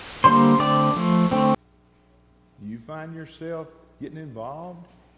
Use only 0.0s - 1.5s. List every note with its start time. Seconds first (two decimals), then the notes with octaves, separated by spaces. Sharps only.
0.24 D3 G3 A#3 C5 C6
0.60 D3 A3 C4 D5 D6
0.96 F3 A3
1.31 D3 A3 C4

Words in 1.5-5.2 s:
Do you find yourself getting involved